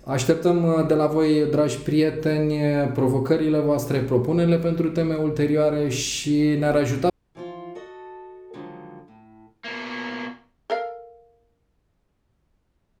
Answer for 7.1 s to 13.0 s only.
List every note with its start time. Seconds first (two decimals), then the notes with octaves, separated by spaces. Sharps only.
7.35 E3 F3 F4
7.75 F#4 A4 D#5
8.54 D3 D#3 F3 F#3 G#3
9.08 A2
9.64 B2 A#3
10.70 A4 A#4 F5